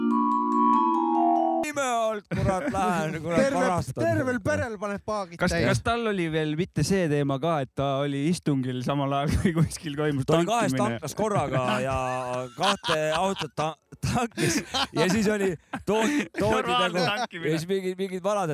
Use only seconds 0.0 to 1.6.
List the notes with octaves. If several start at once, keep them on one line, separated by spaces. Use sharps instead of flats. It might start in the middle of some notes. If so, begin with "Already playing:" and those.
Already playing: A#3 D4 F4
B5 C#6
B5 C#6
B5 C#6
B3 E4 A5 B5
G#5 A#5
F5 G5
E5 F#5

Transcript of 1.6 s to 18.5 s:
nime alt, kurat, lähen, kurat, tervel, varastan. tervel perel paned paagid kas, täis kas. tal oli veel mitte see teema ka, et ta oli istungil samal ajal, kui kuskil toimus ta oli kahes tanklas korraga ja kahte autot ta tankis ja siis oli toodi, toodi nagu ja siis mingid, mingid vanad,